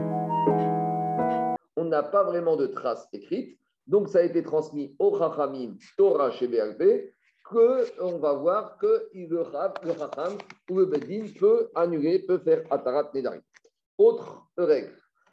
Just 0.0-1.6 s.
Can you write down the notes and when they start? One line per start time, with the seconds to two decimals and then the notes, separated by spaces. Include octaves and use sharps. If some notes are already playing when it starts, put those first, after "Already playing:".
Already playing: E3 G#3 D#4
0.11 F#5
0.29 A#5
0.47 E3 G#3 D#4 G#4 F#5 A#5
1.17 A#3 E4 B4 E5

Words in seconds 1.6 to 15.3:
on n'a pas vraiment de traces écrites. Donc, ça a été transmis au Chachamim, Torah chez BLP, qu'on va voir que le Chacham ou le Bedin peut annuler, peut faire Atarat Nedarim. Autre règle,